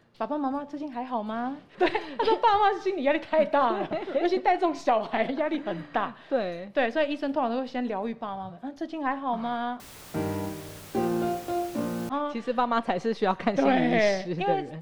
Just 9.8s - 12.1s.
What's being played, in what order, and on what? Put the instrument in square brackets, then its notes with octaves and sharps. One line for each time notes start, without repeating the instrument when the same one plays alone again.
[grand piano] G2 D#3 G3
A#2 F3 G4
F4
F4
A#2 F3 D4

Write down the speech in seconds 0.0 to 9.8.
爸爸妈妈最近还好吗？对，他说爸妈心理压力太大了，尤其带这种小孩压力很大。对，对，所以医生通常都会先疗愈爸妈们啊，最近还好吗？